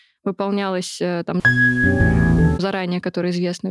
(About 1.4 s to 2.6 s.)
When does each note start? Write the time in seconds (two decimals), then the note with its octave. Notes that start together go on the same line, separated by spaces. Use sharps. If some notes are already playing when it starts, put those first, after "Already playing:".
1.45 B2 G#6
1.84 F#2 C#4 D4 G4
1.99 G#1 E2 A2 E3
2.38 D#2 D3 A4